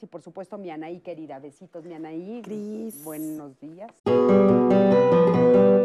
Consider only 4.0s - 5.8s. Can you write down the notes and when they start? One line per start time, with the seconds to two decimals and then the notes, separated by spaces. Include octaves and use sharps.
4.06 B2 G#4
4.29 G3
4.48 B2
4.70 G3
4.90 C3 B4
5.12 F3
5.27 G#4
5.34 B2 B4
5.54 G3